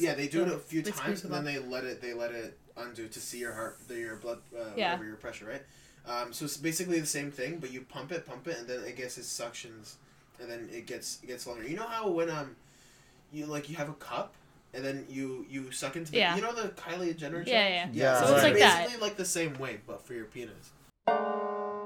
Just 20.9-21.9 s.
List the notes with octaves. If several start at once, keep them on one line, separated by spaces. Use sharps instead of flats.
G#3 A3 D5 F5 F#5 A#5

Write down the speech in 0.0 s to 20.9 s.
Yeah, they do it a few times and the then they let it they let it undo to see your heart, the, your blood, uh, Yeah. whatever your pressure, right? Um, so it's basically the same thing, but you pump it, pump it, and then I guess it suctions, and then it gets it gets longer. You know how when um, you like you have a cup. And then you you suck into the Yeah. you know the Kylie Jenner Yeah, gel? yeah. Yeah. so So it's like that. basically like the same way but for your penis.